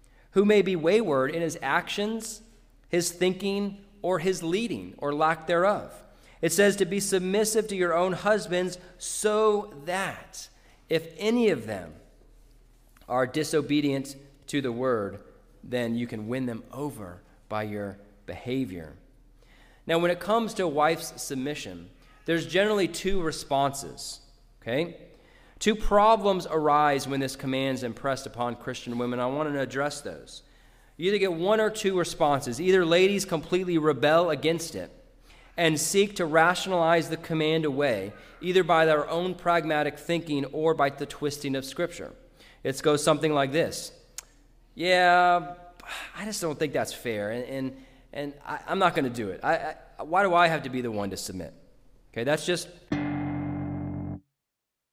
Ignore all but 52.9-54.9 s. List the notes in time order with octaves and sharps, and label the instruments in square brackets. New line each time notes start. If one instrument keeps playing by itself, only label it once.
[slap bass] F#1 C3 D4